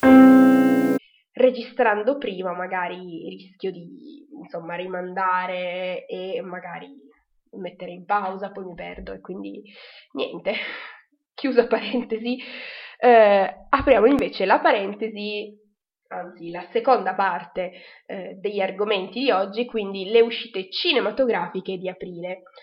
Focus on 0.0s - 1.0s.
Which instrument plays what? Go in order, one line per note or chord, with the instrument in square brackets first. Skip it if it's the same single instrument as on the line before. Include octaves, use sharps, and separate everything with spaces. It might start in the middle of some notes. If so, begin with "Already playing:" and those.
[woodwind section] C#3 E3 G3 A#3 C#4 [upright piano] C4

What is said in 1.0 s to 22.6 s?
registrando prima magari rischio di insomma rimandare e magari mettere in pausa, poi mi perdo e quindi niente, chiusa parentesi. Eh, apriamo invece la parentesi, anzi la seconda parte eh, degli argomenti di oggi, quindi le uscite cinematografiche di aprile.